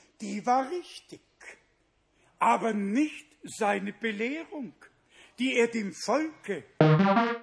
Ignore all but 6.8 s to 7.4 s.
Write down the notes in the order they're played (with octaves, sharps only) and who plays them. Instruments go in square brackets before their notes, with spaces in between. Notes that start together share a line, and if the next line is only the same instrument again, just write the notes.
[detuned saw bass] D#3
G3
A#3